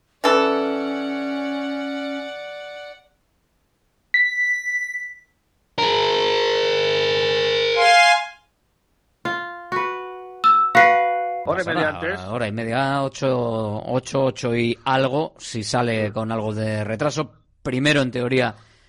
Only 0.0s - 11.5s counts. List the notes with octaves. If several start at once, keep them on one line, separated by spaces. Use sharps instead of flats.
E3 C#4 A4 D5 F#5
B6
G#4 A#4
F5 G#5 C6
F4
F#4 B4
E6
F#4 B4 F5 C7